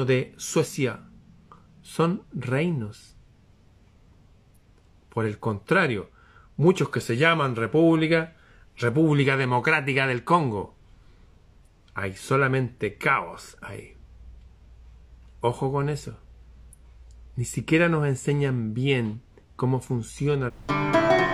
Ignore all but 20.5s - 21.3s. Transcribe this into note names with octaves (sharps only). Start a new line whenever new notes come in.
D3 G3
A2 E4
F#4
F3